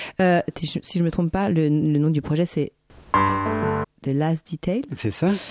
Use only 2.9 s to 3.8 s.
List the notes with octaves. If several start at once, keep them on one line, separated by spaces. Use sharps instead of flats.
G2 C6
G2
A3
D3